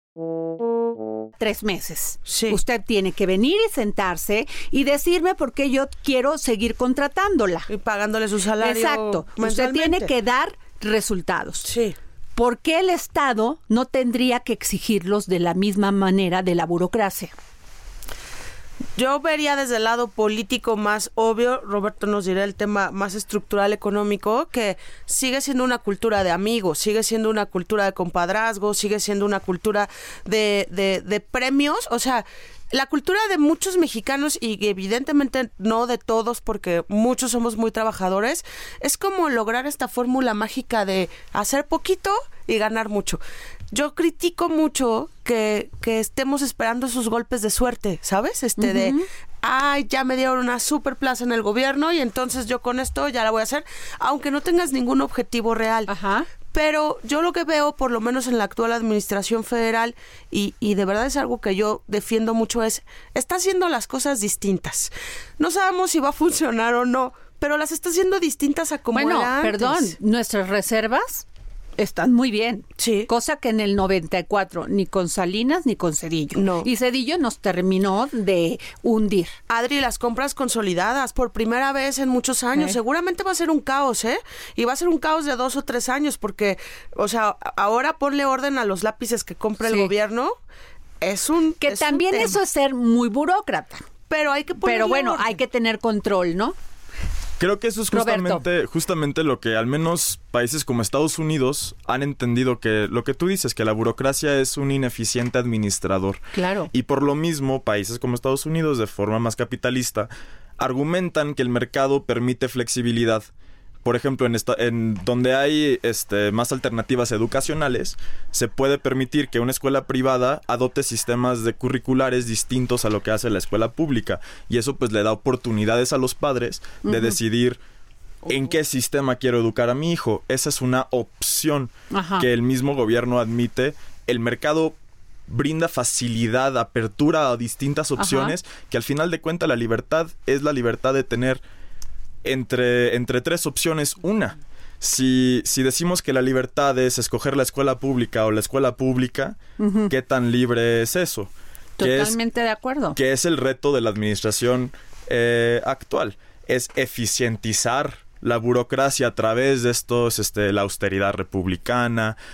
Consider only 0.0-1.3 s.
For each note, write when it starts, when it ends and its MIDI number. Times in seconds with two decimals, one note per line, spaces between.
0.17 0.53 52
0.59 0.89 58
0.96 1.22 45